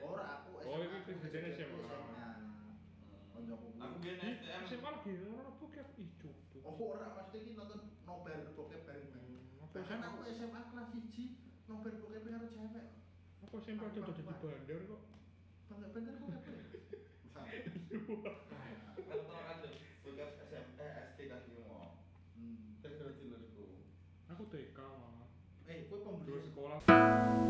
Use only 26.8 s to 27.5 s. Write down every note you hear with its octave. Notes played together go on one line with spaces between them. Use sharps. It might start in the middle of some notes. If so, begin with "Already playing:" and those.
A2 B3 E4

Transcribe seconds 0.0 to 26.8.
Ora aku Oh, ini kerjanya SMA. Koncoku. Aku biar Ih, STM. SMA lagi orang bokep cukup. Oh ora pasti iki nonton nobar bokep bareng-bareng. Hmm, apa Bahkan aku SMA kelas 1 nobar bokep karo cewek. Apa SMP ada udah di bandar kok? Bangga bener bokep. Kalau tau kan bukan SMP, SD kan mau. Hmm. Terus dulurku. Aku TK malah. Eh, Dulu pembulian sekolah